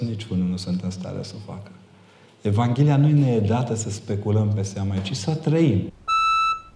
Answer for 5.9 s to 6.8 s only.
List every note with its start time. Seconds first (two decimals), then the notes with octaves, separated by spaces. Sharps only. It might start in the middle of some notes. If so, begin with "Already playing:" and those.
6.08 E6